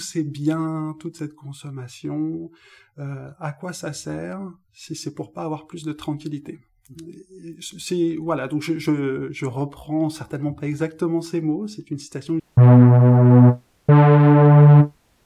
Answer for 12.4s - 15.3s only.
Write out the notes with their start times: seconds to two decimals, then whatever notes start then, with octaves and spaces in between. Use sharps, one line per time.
12.57 B2
13.88 D3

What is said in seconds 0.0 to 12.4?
ces biens, toute cette consommation, euh, à quoi ça sert si c'est pour pas avoir plus de tranquillité? C'est voilà donc je, je, je, reprends certainement pas exactement ces mots. C'est une citation que